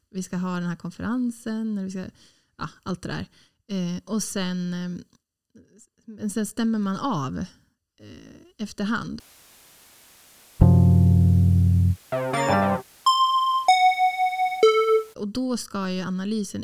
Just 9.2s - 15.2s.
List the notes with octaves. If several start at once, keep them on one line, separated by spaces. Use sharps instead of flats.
F#2 C3 F3
C3
C#3 A#3 A6
G2 G3
C3
C6
F#5
A4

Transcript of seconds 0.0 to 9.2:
Vi ska ha den här konferensen, eller vi ska, ja, allt det där. Eh, och sen, eh, sen stämmer man av eh, efterhand